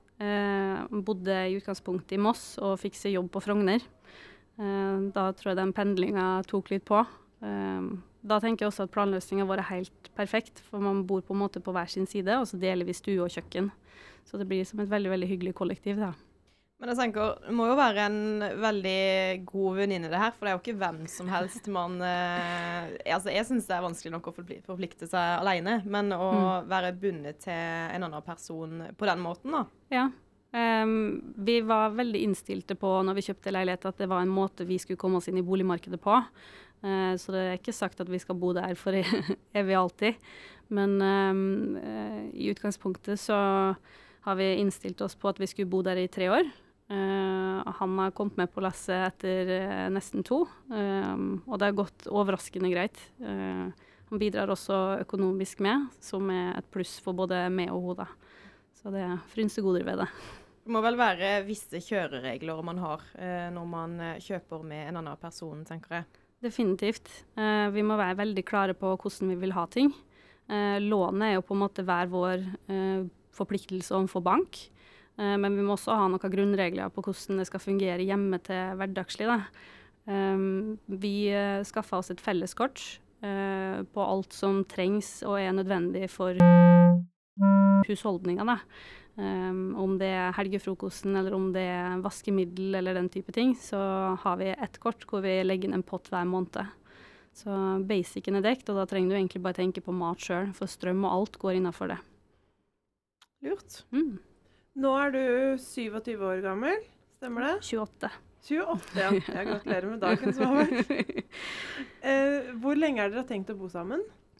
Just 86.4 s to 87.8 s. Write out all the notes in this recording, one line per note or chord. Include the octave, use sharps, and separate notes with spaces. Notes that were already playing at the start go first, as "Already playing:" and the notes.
Already playing: F3
G3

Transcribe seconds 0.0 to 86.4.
Uh, bodde i utgangspunktet i Moss og fikk seg jobb på Frogner. Uh, da tror jeg den pendlinga tok litt på. Uh, da tenker jeg også at planløsninga vår er helt perfekt, for man bor på en måte på hver sin side, og så deler vi stue og kjøkken. Så det blir som et veldig veldig hyggelig kollektiv. da. Men jeg tenker, det må jo være en veldig god venninne, det her. For det er jo ikke hvem som helst man eh, Altså, jeg syns det er vanskelig nok å forplikte seg alene, men å være bundet til en annen person på den måten, da. Ja. Um, vi var veldig innstilte på når vi kjøpte leilighet at det var en måte vi skulle komme oss inn i boligmarkedet på. Uh, så det er ikke sagt at vi skal bo der for evig alltid. Men um, uh, i utgangspunktet så har vi innstilt oss på at vi skulle bo der i tre år. Eh, han har kommet med på lasset etter eh, nesten to, Ehm, og det har gått overraskende greit. Eh, han bidrar også økonomisk med, som er et pluss for både meg og henne. Så det er frynsegoder ved det. Det må vel være visse kjøreregler man har eh, når man eh, kjøper med en annen person, tenker jeg. Definitivt. Eh, vi må være veldig klare på hvordan vi vil ha ting. Eh, lånet er jo på en måte hver vår eh, forpliktelse overfor bank. Eh, men vi må også ha noen grunnregler på hvordan det skal fungere hjemme til hverdagslig. Da. Eh, vi uh, skaffa oss et felleskort eh, på alt som trengs og er nødvendig for